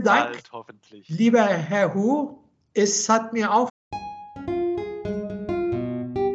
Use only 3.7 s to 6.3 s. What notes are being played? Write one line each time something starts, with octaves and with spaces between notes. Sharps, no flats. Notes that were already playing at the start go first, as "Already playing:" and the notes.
G#5
C#4
F4
G#4
G#3
G#3
F4
B2
G4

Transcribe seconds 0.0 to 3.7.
Dank, bald, lieber Herr Hu. Es hat mir auch